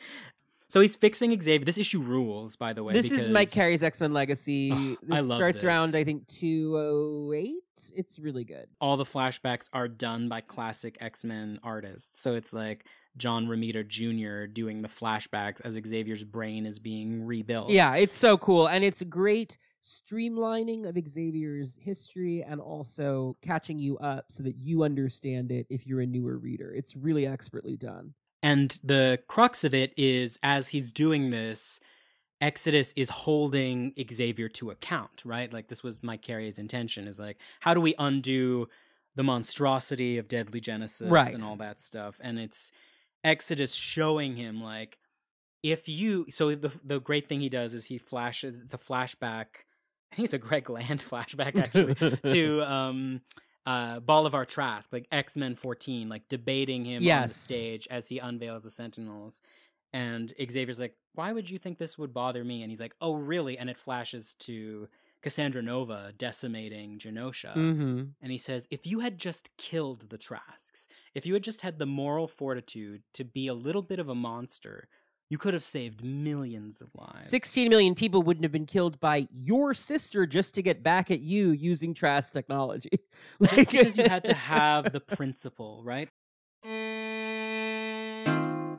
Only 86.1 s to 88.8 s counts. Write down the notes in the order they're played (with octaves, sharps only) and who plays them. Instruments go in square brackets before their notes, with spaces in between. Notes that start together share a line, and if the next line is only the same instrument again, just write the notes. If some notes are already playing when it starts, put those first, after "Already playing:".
[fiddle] A3
[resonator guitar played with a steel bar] D#3 C4 F4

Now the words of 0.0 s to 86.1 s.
so he's fixing Xavier. This issue rules, by the way. This is Mike Carey's X Men Legacy. Ugh, this I love starts this. around I think two oh eight. It's really good. all the flashbacks are done by classic X-Men artists. So it's like John Romita Jr. doing the flashbacks as Xavier's brain is being rebuilt. Yeah, it's so cool, and it's great streamlining of Xavier's history, and also catching you up so that you understand it if you're a newer reader. It's really expertly done. And the crux of it is as he's doing this, Exodus is holding Xavier to account, right? Like this was Mike Carey's intention is like, how do we undo the monstrosity of deadly Genesis Right. and all that stuff? And it's Exodus showing him like if you so the the great thing he does is he flashes it's a flashback. I think it's a Greg Land flashback actually to um uh, Bolivar Trask, like X Men 14, like debating him on the stage as he unveils the Sentinels. And Xavier's like, Why would you think this would bother me? And he's like, Oh, really? And it flashes to Cassandra Nova decimating Genosha. Mm-hmm. And he says, If you had just killed the Trasks, if you had just had the moral fortitude to be a little bit of a monster, you could have saved millions of lives. 16 million people wouldn't have been killed by your sister just to get back at you using Trask technology. just because you had to have the principle, right?